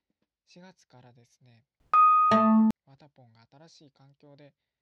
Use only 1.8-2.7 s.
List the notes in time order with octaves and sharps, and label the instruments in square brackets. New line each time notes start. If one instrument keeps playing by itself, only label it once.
[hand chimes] D#6
[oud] A3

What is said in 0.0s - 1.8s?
4月からですね